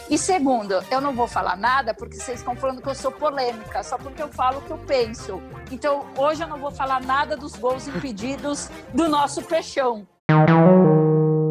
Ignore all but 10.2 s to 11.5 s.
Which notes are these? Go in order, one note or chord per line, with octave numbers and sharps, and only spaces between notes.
D#3
E3
F#3
D#3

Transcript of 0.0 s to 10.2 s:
E segundo, eu não vou falar nada porque vocês estão falando que eu sou polêmica, só porque eu falo o que eu penso. Então, hoje eu não vou falar nada dos gols impedidos do nosso peixão.